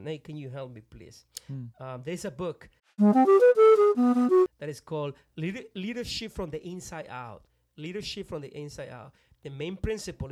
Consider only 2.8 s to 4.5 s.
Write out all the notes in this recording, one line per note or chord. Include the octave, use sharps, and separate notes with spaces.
G#3
C4
G4
B4
A4
G#4
B3
B3
F#4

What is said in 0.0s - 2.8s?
hey can you help me please mm. um, there's a book